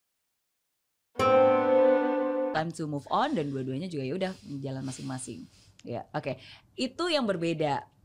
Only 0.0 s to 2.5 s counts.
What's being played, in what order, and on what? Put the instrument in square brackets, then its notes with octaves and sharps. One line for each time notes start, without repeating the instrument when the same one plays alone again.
[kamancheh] B3 D4 [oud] C4 [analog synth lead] C5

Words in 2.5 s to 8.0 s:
time to move on dan dua-duanya juga ya udah jalan masing-masing. Ya, oke. Itu yang berbeda.